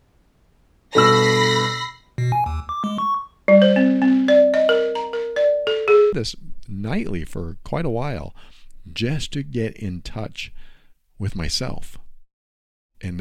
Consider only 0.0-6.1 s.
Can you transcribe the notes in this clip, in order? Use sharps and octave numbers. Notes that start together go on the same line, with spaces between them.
G2 B2 A4 B5 E6 A#6 C7
B2
G#5
D#2
D6
G#3
C#6
G3
C5
C4
C4
D5
D#5
A#4
A#5
A#4
D5
A4
G#4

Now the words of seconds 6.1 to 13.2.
this nightly for quite a while just to get in touch with myself. And